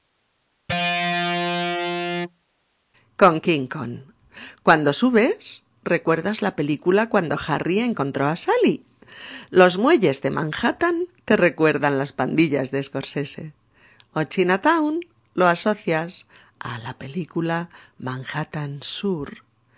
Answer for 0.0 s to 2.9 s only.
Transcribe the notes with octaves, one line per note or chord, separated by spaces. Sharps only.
F3 F4